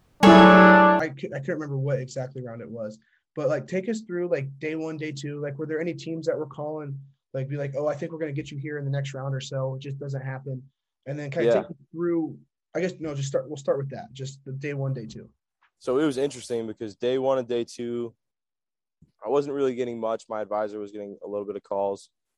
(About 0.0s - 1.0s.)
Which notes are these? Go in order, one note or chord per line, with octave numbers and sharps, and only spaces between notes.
F#3 G3 D4 E4 G#4 A4 C#5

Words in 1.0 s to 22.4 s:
I I couldn't remember what exactly round it was, but like take us through like day one, day two. Like, were there any teams that were calling like be like, oh, I think we're gonna get you here in the next round or so? It just doesn't happen, and then kind of Yeah. take us through. I guess no, just start. We'll start with that. Just the day one, day two. so it was interesting because day one and day two, I wasn't really getting much. My advisor was getting a little bit of calls,